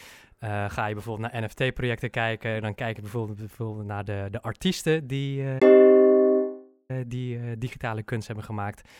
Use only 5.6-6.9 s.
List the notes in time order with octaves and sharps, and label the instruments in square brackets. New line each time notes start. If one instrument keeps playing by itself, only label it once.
[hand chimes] C4 D#4 G4 C5 D#5